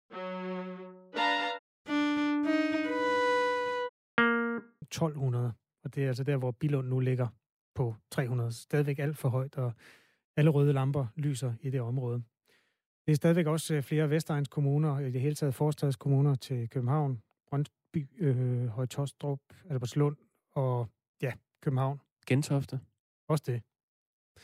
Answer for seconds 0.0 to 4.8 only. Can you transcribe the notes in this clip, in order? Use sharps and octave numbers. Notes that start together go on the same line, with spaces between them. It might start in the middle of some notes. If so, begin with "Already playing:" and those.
F#3
D4 B4 F5 A5 A#5
D4
D#4
B4
A#3